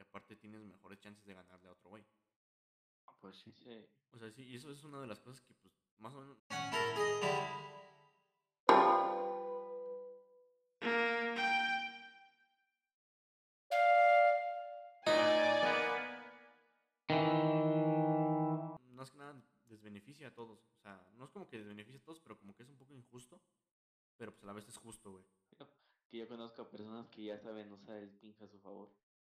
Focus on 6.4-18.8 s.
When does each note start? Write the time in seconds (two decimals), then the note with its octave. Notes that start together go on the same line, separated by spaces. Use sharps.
6.51 C#4 F#5
6.72 E4 A4 A#4
6.96 G#4 D#5
7.22 D3 G3 E4
8.69 F3 G3 B4
10.82 A#3
11.36 G5
13.71 D5 F5
15.07 A2 D#4 D5 G#5
15.63 A#3 B3
17.10 D#3 E3